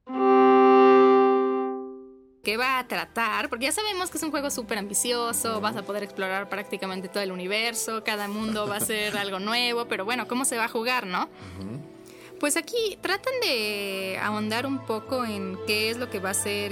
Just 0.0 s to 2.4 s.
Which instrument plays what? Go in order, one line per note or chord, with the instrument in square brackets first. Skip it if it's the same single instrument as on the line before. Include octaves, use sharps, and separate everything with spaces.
[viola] C4 G4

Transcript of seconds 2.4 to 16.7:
qué va a tratar, porque ya sabemos que es un juego súper ambicioso, vas a poder explorar prácticamente todo el universo, cada mundo va a ser algo nuevo, pero bueno, ¿cómo se va a jugar, no? Pues aquí tratan de ahondar un poco en qué es lo que va a ser